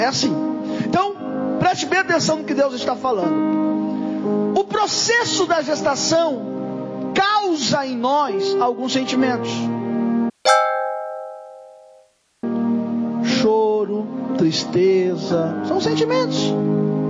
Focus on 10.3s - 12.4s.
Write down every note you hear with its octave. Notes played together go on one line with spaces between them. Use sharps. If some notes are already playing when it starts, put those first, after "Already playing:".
C5 D#5 G5 G#5 E6 G6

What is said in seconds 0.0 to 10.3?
É assim. Então, preste bem atenção no que Deus está falando. O processo da gestação causa em nós alguns sentimentos.